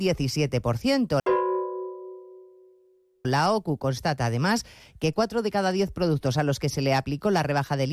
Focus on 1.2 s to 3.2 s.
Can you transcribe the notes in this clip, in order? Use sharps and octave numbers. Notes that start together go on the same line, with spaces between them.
F#4 B4 C5 D5 B5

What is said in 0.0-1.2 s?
17%.